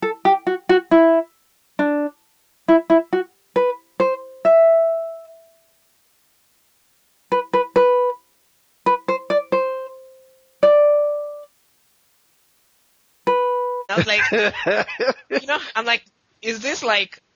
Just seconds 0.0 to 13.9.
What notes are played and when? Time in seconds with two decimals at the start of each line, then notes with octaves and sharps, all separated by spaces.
0.02 A4
0.25 G4
0.47 F#4
0.69 F#4
0.91 E4
1.79 D4
2.68 E4
2.90 E4
3.13 F#4
3.56 B4
4.00 C5
4.45 E5
7.32 B4
7.53 B4
7.76 B4
8.86 B4
9.08 C5
9.30 D5
9.52 C5
10.63 D5
13.27 B4